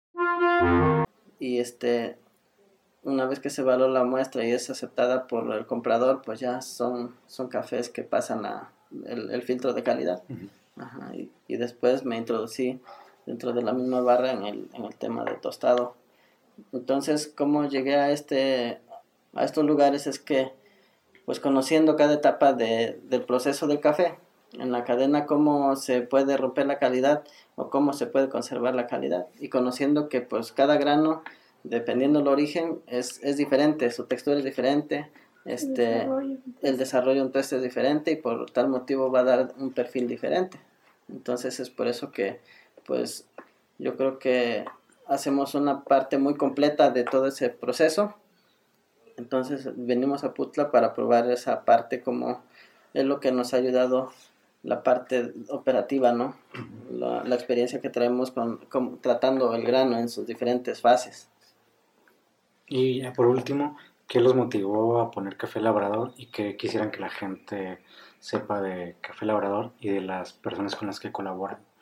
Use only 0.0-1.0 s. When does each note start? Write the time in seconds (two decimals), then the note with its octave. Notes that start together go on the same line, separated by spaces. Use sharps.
0.17 F4
0.39 F4
0.61 F2
0.79 D#3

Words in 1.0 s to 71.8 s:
Y este una vez que se evalúa la muestra y es aceptada por el comprador pues ya son son cafés que pasan a, el, filtro de calidad. Y, después me introducí dentro de la misma barra en el, en el tema de tostado. Entonces cómo llegué a este a estos lugares es que pues conociendo cada etapa de, del proceso del café en la cadena cómo se puede romper la calidad o cómo se puede conservar la calidad y conociendo que pues cada grano dependiendo del origen es, es diferente, su textura es diferente, este, el desarrollo, el entonces es diferente y por tal motivo va a dar un perfil diferente. Entonces es por eso que pues yo creo que hacemos una parte muy completa de todo ese proceso. Entonces venimos a Putla para probar esa parte como es lo que nos ha ayudado la parte operativa, ¿no? La, experiencia que traemos con, tratando el grano en sus diferentes fases. Y por último, ¿qué los motivó a poner café labrador y qué quisieran que la gente sepa de café labrador y de las personas con las que colaboran